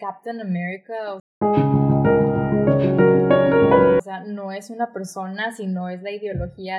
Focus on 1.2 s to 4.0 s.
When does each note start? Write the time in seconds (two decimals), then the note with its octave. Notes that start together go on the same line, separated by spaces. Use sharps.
1.41 G#3 G#4
1.57 C#3
1.73 C#2
1.89 C#2
2.05 C#2 A#4
2.20 C#2
2.36 C#2
2.52 G#3
2.67 C#3 C#5
2.83 F#3
2.98 F#3 A#4
3.14 C#4
3.30 C#4 C#5
3.46 C#4
3.52 A#4
3.62 C#2
3.71 B4
3.77 F#3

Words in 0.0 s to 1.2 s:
Captain America, o